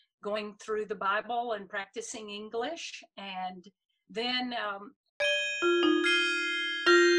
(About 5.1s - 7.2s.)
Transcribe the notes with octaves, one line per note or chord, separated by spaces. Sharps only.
D5 G#6 D#7 G7
F4
D#4
F6 G#6 C7 D#7 G7
F4 G6 A#6 F7